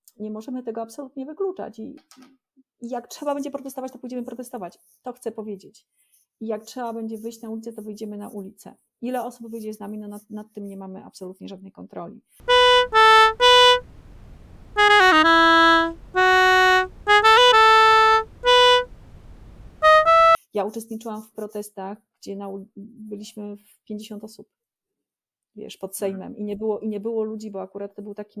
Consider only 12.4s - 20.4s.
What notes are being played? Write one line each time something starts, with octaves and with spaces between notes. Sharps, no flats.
B4
A4
B4
G#4
G#4
F#4
D#4
E4
F#4
G#4
A4
B4
A4
B4
D#5
E5